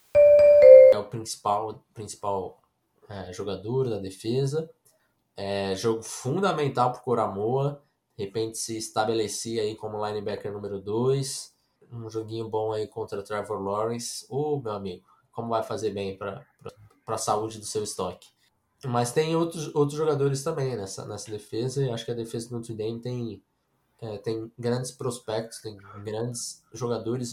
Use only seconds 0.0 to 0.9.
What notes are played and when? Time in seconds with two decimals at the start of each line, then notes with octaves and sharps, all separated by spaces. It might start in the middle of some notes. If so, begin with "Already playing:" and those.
0.15 D5
0.39 D5
0.62 C5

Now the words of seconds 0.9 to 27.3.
é o principal, principal é, jogador da defesa. É, jogo fundamental para o Coramoa. De repente se estabelecer aí como linebacker número 2 um joguinho bom aí contra Trevor Lawrence. Ô, meu amigo, como vai fazer bem para a saúde do seu estoque. Mas tem outros, outros jogadores também nessa, nessa defesa, e acho que a defesa do Notre Dame tem, é, tem grandes prospectos, tem grandes jogadores